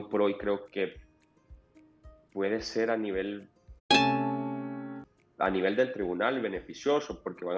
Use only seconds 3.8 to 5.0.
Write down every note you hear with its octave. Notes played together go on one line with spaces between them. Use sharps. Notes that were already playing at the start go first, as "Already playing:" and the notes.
C3 A3 C#4 G#5 A5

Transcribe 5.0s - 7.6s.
a nivel del tribunal beneficioso porque van